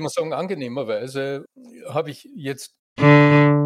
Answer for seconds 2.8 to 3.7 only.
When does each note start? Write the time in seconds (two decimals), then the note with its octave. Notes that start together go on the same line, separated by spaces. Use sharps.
3.00 D3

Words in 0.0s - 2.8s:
muss sagen, angenehmerweise habe ich jetzt